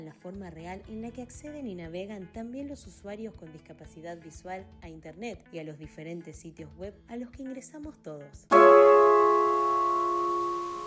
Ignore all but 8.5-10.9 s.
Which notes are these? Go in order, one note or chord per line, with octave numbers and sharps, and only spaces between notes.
F4 G#4 C#5 E5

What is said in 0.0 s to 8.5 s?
la forma real en la que acceden y navegan también los usuarios con discapacidad visual a Internet y a los diferentes sitios web a los que ingresamos todos.